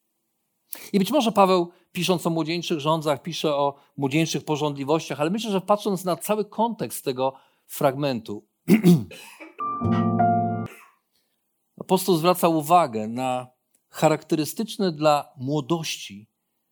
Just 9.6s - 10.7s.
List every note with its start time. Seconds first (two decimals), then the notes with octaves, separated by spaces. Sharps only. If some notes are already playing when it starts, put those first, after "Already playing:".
Already playing: D6
9.81 A2 F3 A#3
10.19 F5